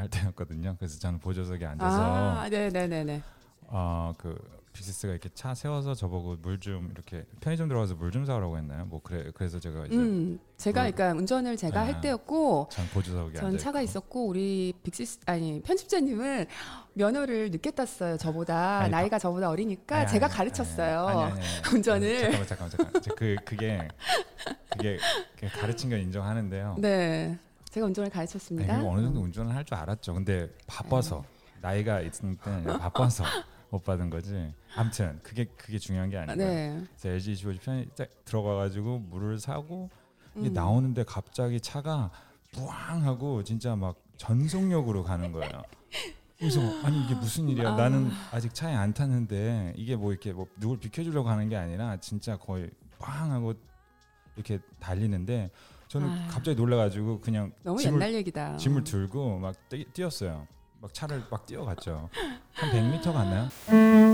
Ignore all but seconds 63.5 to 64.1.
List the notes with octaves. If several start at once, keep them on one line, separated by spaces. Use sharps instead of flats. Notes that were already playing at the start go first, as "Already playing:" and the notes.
A3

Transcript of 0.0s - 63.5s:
할 때였거든요. 그래서 저는 보조석에 앉아서 아, 네네네네. 어그 빅시스가 이렇게 차 세워서 저보고 물좀 이렇게 편의점 들어가서 물좀 사오라고 했나요? 뭐 그래 그래서 제가 이제 음, 제가 물, 그러니까 운전을 제가 네. 할 때였고 전 보조석에 전 차가 있었고 우리 빅시스 아니 편집자님은 면허를 늦게 땄어요. 저보다 아니, 나이가 저보다 어리니까 아니, 제가 가르쳤어요. 아니, 운전을 잠깐만 잠깐만 잠깐 그 그게 그게 가르친 건 인정하는데요. 네. 제가 운전을 가르쳤습니다. 어느 정도 운전을 할줄 알았죠. 근데 바빠서 네. 나이가 있으니까 바빠서 못 받은 거지. 아무튼 그게 그게 중요한 게 아니고. 네. 그래서 LG 25지 편이 딱 들어가가지고 물을 사고 이게 음. 나오는데 갑자기 차가 부앙 하고 진짜 막 전속력으로 가는 거예요. 그래서 아니 이게 무슨 일이야? 아. 나는 아직 차에 안 탔는데 이게 뭐 이렇게 뭐 누굴 비켜주려고 하는 게 아니라 진짜 거의 빵 하고 이렇게 달리는데 저는 아. 갑자기 놀라가지고 그냥 너무 짐을, 옛날 얘기다. 짐을 들고 막 뛰, 었어요 막 차를 막 뛰어갔죠. 한 100m 갔나요?